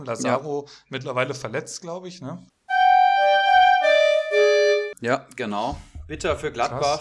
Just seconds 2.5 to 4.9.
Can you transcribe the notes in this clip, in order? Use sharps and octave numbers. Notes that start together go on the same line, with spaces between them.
F#5 G5
D5
F#5
D5 D#5
G#4 D5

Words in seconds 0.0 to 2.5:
Lazaro ja. mittlerweile verletzt, glaube ich, ne?